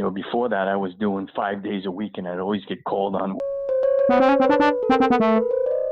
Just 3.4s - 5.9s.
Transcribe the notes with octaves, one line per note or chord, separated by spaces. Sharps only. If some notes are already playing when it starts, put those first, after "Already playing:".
Already playing: C#5
C5
C#5
C#5
B3 C5
C4
C#4 C#5
C4
D4 B4
D4
A4
C4 A#4
C4
A4
B3
A3 A#4
B4
C5
D5
D#5